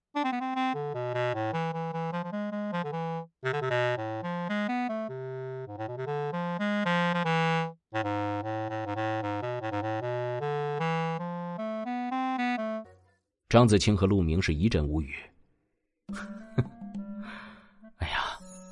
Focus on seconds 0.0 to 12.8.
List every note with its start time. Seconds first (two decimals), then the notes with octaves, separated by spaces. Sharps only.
0.16 D4
0.24 C4
0.32 B3
0.41 C4
0.56 C4
0.74 D3
0.95 B2
1.14 B2
1.34 A2
1.53 E3
1.73 E3
1.93 E3
2.13 F3
2.24 F3
2.32 G#3
2.52 G#3
2.73 F3
2.84 D3
2.92 E3
3.45 C3
3.53 D3
3.62 C3
3.71 B2
3.97 A2
4.23 F3
4.49 G#3
4.69 B3
4.89 A3
5.09 C3
5.68 G#2
5.78 A2
5.88 B2
5.97 C3
6.06 D3
6.33 F3
6.59 G#3
6.86 F3
7.14 F3
7.25 E3
7.94 A2
8.04 G#2
8.43 A2
8.70 A2
8.86 G#2
8.96 A2
9.23 G#2
9.42 B2
9.61 A2
9.72 G#2
9.82 A2
10.01 B2
10.41 D3
10.80 E3
11.19 F3
11.58 A3
11.85 B3
12.12 C4
12.38 B3
12.58 A3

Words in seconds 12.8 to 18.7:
张子清和陆明是一阵无语。哎呀，